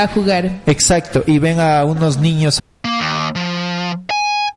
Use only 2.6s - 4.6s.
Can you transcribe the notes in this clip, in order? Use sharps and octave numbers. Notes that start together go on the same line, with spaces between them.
A#3
D#2
F3
G#5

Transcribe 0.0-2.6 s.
A jugar. Exacto, y ven a unos niños